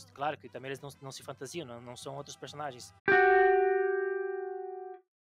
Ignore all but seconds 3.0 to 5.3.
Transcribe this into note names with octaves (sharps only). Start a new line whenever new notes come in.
F#4 G4